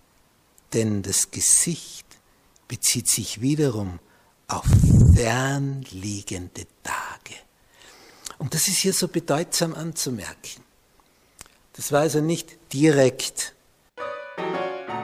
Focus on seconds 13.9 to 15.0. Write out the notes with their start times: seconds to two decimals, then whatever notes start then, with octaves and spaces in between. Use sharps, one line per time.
13.98 B4 C#5 D5 D#6
14.38 E3 F#3 G4 A4 D#5
14.53 C#4 F4 F#4 C#5 D5
14.87 D2 A#2 A3 F#5 A#5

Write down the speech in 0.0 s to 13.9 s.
Denn das Gesicht bezieht sich wiederum auf fernliegende Tage. Und das ist hier so bedeutsam anzumerken. Das war also nicht direkt